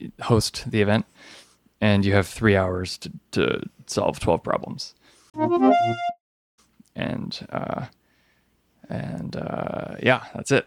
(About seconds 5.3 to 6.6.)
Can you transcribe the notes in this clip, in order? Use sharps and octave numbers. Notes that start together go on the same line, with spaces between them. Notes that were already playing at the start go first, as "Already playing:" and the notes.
A#2 D#4
F4
G#3 C4 G4
F5
A#2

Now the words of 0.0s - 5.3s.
host the event, and you have three hours to to solve twelve problems,